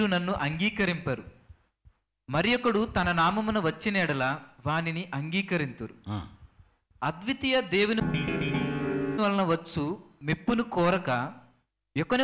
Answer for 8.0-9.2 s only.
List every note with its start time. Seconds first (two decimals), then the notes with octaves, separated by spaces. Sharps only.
8.01 E2 E3
8.14 D3
8.27 C#3 E3 G3
8.41 D3
8.54 E2 D3
8.80 C#3 G3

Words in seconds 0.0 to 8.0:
నన్ను అంగీకరింపరు. మరి ఒకడు తన నామమున వచ్చిన ఎడల వానిని అంగీకరింతురు. అద్వితీయ దేవుని